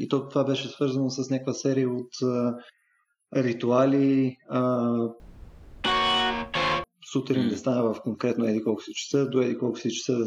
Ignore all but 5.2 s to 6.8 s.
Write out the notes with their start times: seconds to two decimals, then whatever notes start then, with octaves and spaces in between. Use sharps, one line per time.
5.85 A#3 F#4 C#5
6.55 D#2 F4 C5 C#5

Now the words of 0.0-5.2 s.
И то това беше свързано с някаква серия от а, ритуали, а,